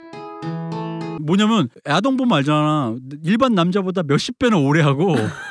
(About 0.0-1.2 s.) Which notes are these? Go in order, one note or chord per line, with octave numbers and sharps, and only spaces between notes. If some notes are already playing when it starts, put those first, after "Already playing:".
Already playing: E4
G#4
E3
A3
G#4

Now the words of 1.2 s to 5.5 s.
뭐냐면 야동 보면 알잖아. 일반 남자보다 몇십 배나 오래 하고